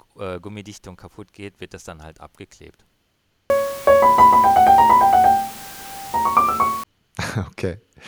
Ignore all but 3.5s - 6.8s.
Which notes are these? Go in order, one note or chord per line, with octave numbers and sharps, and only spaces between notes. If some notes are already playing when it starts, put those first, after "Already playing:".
Already playing: C#5
C#5
B5
B5
B5
G5
F#5
G5
A#5
B5
G5
F#5
G5
A#5
C#6
D6
E6
C#6